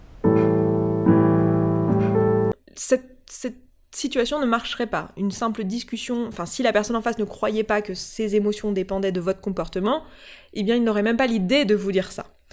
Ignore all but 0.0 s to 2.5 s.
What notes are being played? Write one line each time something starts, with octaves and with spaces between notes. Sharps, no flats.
A2 E3 G3 A4
A2 E3 G3
A2 G3
A4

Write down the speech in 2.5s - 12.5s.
cette, situation ne marcherait pas. Une simple discussion, enfin si la personne en face ne croyait pas que ses émotions dépendaient de votre comportement, eh bien il n'aurait même pas l'idée de vous dire ça.